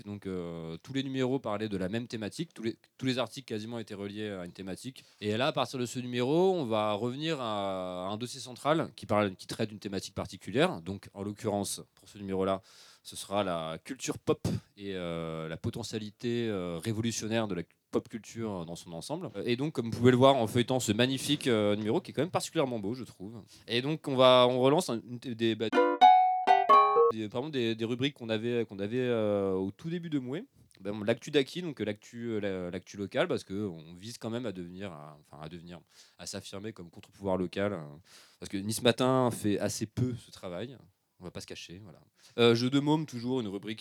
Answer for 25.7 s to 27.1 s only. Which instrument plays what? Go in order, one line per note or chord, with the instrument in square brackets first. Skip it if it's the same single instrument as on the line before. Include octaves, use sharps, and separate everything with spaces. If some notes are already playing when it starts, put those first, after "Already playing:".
[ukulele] D4 F4 B4
F#5 G#5
[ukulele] G4 F#5 [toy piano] F5 A5
[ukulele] G#4 G5 [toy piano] D#5 C#6
[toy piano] A#4